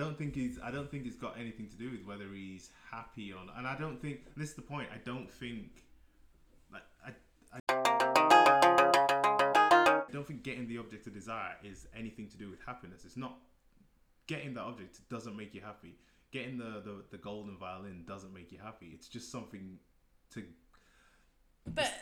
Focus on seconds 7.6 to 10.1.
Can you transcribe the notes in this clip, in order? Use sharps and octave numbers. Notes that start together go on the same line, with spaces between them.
C3
A#3
C3
D#3
F3 G#4
C#3
F3
C#3
C#3
C#3
G#3
C#3
D#3 G#4
D#3 F4
D#3 C#4